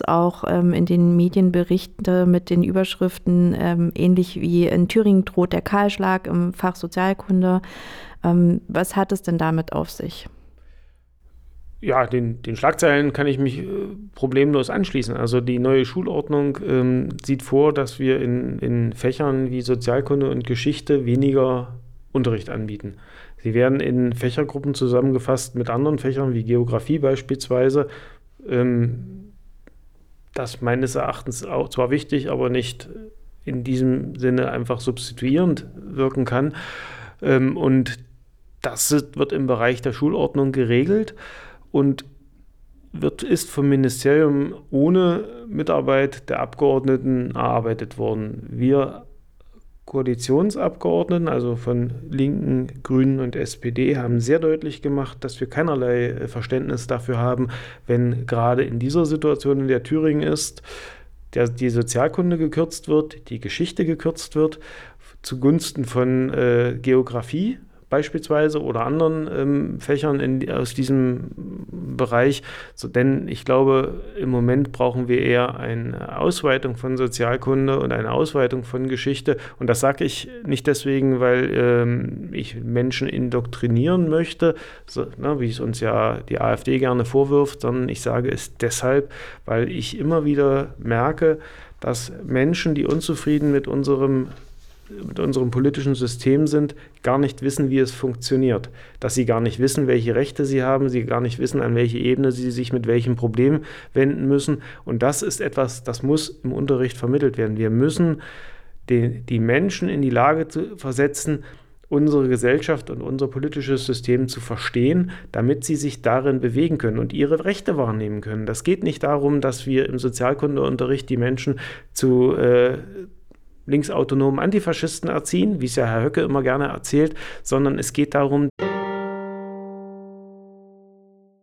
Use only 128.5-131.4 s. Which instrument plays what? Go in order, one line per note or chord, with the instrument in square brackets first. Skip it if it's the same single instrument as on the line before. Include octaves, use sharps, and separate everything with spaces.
[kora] G3 A#4